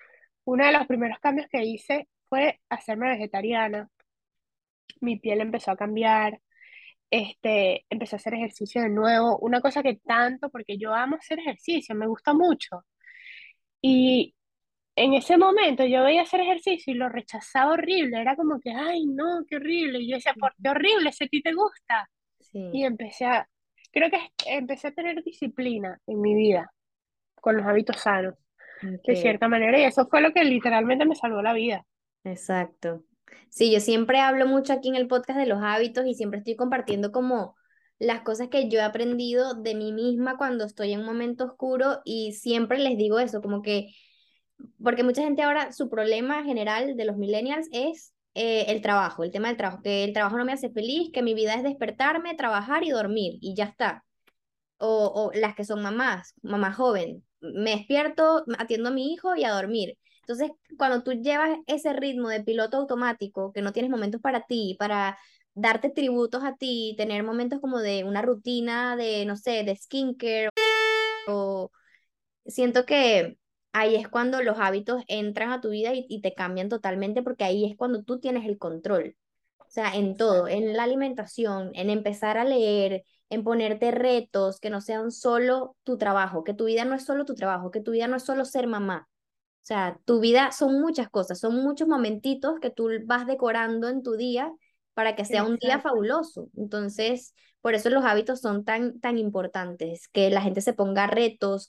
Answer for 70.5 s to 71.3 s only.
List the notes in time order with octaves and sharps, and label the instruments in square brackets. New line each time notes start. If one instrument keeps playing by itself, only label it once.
[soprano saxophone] A4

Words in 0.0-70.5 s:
Uno de los primeros cambios que hice fue hacerme vegetariana. Mi piel empezó a cambiar, este, empecé a hacer ejercicio de nuevo, una cosa que tanto, porque yo amo hacer ejercicio, me gusta mucho. Y en ese momento yo veía hacer ejercicio y lo rechazaba horrible, era como que, ay, no, qué horrible. Y yo decía, ¿por qué horrible si a ti te gusta? Sí, Y empecé a, creo que empecé a tener disciplina en mi vida con los hábitos sanos, de cierta manera, y eso fue lo que literalmente me salvó la vida. Exacto. Sí, yo siempre hablo mucho aquí en el podcast de los hábitos y siempre estoy compartiendo como las cosas que yo he aprendido de mí misma cuando estoy en un momento oscuro y siempre les digo eso, como que, porque mucha gente ahora, su problema general de los millennials es eh, el trabajo, el tema del trabajo, que el trabajo no me hace feliz, que mi vida es despertarme, trabajar y dormir y ya está o, o las que son mamás, mamá joven, me despierto, atiendo a mi hijo y a dormir. Entonces, cuando tú llevas ese ritmo de piloto automático, que no tienes momentos para ti, para darte tributos a ti, tener momentos como de una rutina de, no sé, de skincare